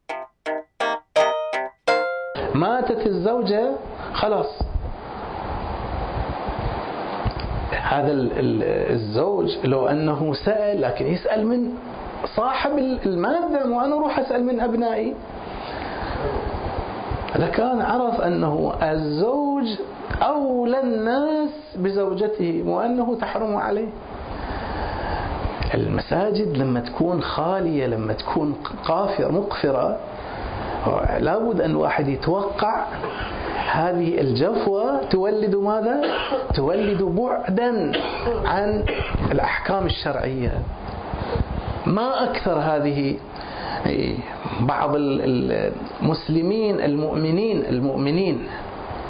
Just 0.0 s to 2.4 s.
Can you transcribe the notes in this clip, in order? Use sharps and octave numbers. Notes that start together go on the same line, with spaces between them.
C3 F3
C3 D#3
C3 D#3 G3 A#3
C3 G3 A#3 A#4 D#5
C3 G3
D#3 A#3 C5 F5